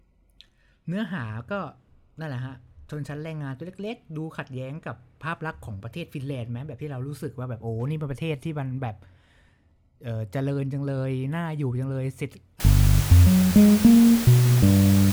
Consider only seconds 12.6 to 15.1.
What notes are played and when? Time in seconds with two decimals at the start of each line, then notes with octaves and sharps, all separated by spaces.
12.64 G1
13.11 F2
13.26 F#3
13.56 G#3
13.85 A#3
14.27 B2
14.62 G2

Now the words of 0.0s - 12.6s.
เนื้อหาก็นั่นแหละฮะชนชั้นแรงงานตัวเล็กๆ ดูขัดแย้งกับภาพลักษณ์ของประเทศฟินแลนด์ไหมแบบที่เรารู้สึกว่าแบบโอ้นี่เป็นประเทศที่มันแบบเเจริญจังเลยน่าอยู่จังเลยสิทธิ